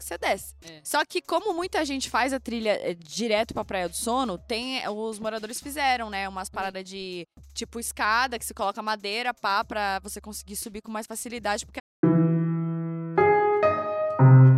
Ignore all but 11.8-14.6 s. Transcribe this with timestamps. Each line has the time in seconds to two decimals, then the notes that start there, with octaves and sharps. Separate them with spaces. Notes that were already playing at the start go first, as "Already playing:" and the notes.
12.03 E3
13.18 G#4
13.63 D#5
14.19 C3